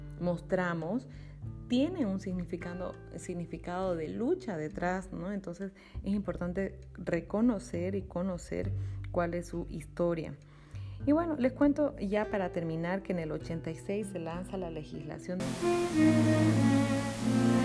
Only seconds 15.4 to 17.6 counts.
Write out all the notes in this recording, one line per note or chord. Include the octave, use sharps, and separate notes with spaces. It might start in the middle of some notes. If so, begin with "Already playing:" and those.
Already playing: C3 F3 A3
F4
A2 F3 A#3 D#4
D#4
C#4
A#2 F3 A3 C4